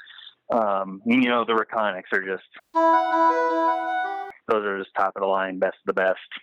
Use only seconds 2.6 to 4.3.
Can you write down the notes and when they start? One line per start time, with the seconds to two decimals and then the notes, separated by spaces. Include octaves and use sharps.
2.75 E4
2.93 F#5
3.12 E4
3.30 B4
3.49 E4
3.67 F#5
3.87 F#5
4.04 G4